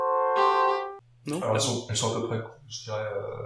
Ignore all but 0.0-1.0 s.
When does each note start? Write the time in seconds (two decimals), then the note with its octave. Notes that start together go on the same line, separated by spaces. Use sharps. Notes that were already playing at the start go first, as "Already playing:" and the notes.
Already playing: F#4 A4 C5
0.36 G4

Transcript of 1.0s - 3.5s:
Non. Alors elles sont, elles sont à peu près, je dirais,